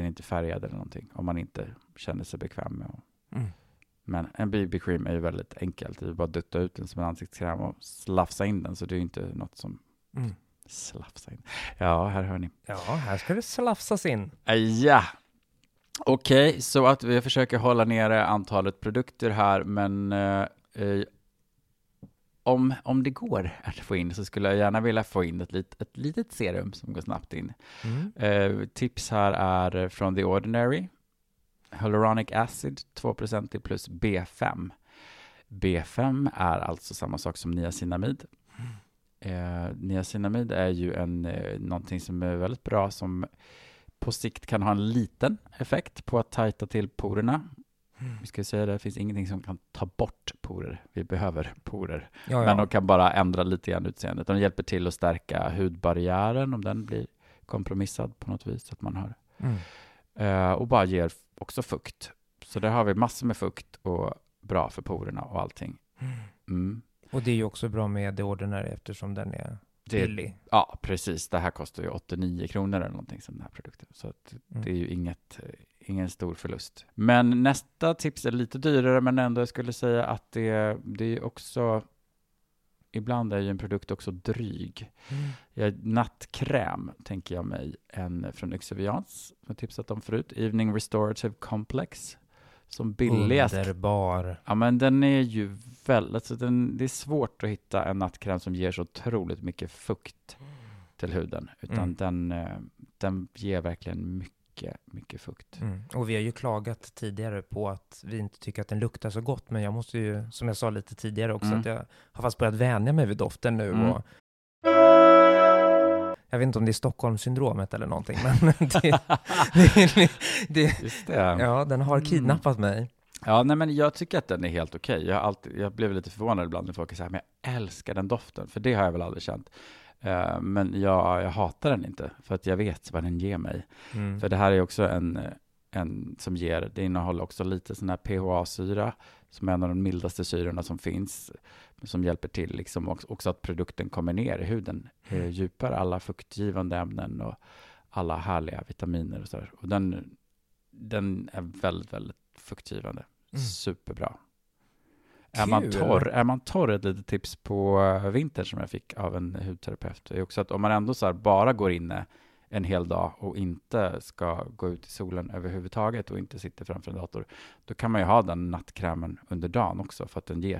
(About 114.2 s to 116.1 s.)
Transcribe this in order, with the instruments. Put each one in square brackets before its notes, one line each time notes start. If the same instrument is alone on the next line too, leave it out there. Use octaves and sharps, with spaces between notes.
[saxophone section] F#2 E4 [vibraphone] C#5